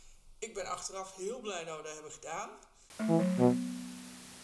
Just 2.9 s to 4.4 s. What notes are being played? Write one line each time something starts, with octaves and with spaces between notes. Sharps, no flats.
A3
E3
F#3
B2 B3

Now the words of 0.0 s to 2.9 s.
Ik ben achteraf heel blij dat we dat hebben gedaan.